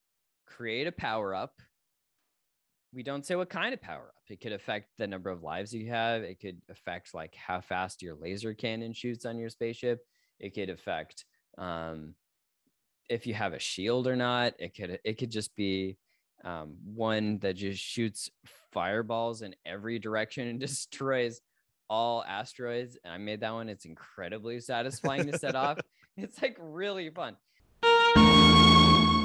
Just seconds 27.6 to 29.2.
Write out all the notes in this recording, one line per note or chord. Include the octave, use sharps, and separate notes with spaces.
A#4
E2 A3 D4 C#6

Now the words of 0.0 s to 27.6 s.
create a power up. We don't say what kind of power up. It could affect the number of lives you have. It could affect like how fast your laser cannon shoots on your spaceship. It could affect um, if you have a shield or not. It could it could just be um, one that just shoots fireballs in every direction and destroys all asteroids. And I made that one. It's incredibly satisfying to set off. It's like really fun.